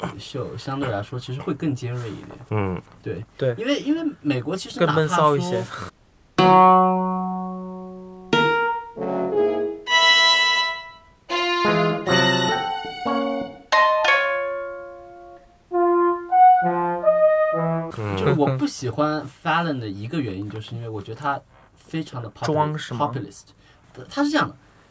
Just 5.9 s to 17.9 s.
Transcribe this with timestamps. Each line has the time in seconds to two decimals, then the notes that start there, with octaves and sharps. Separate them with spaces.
6.38 F#3
8.33 A#4
8.97 D2 C#3 F#3 A3
9.32 G#2 A#3 E4 G#4
9.88 E5 B5
11.29 F4
11.65 E3 G#3
12.07 C3 F3 F#3 A5 F#6 A#6
12.49 A4 F#5 G5
13.05 A#3 C#4 C#5
13.72 D#5 A5 C6
14.04 F4 C#5
15.73 F4
16.31 F#5
16.63 F3
17.05 D#5
17.54 E3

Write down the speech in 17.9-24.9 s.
就是嗯，我不喜欢 Fallon 的一个原因，就是因为我觉得他 非常的装是吗？populist，他是这样的。